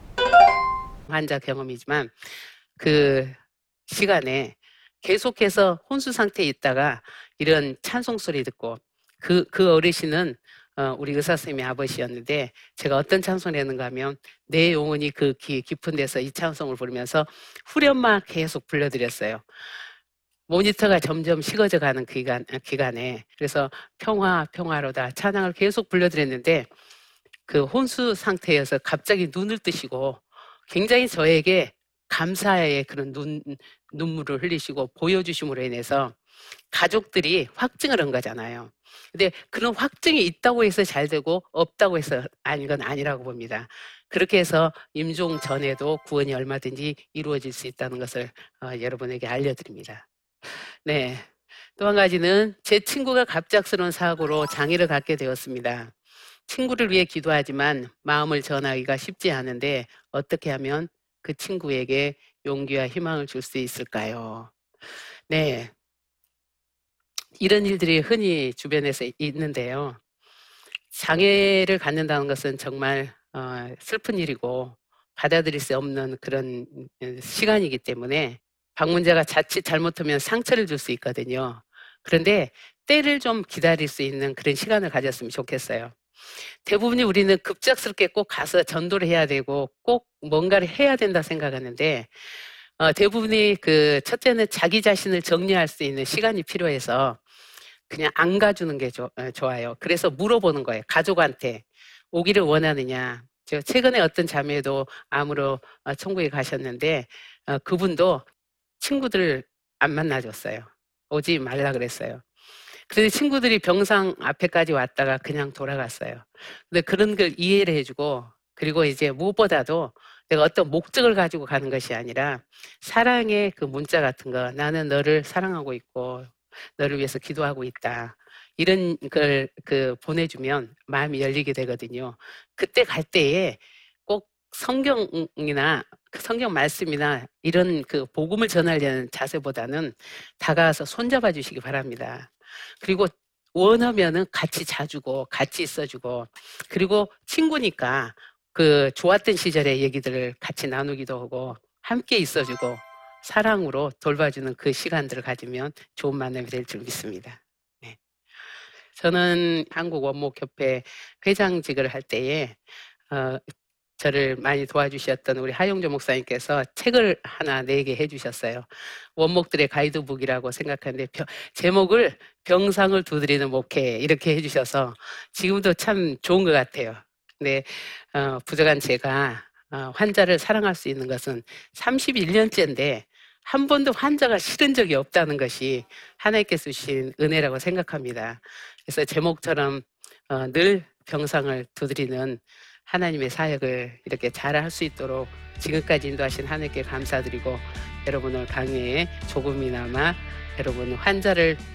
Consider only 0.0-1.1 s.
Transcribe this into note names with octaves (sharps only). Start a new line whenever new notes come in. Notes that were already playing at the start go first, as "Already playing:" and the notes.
B4
C5
F5
G5
C6